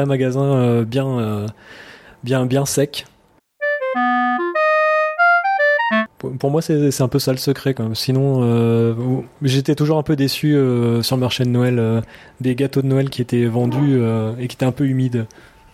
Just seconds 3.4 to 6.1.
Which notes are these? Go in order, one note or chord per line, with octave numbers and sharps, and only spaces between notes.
D5
C5
B3
F4
D#5
F5
G5
D5
A#5
A3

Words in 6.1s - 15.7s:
Pour moi, c'est un peu ça le secret, quand même. Sinon, euh, j'étais toujours un peu déçu euh, sur le marché de Noël euh, des gâteaux de Noël qui étaient vendus et qui étaient un peu humides.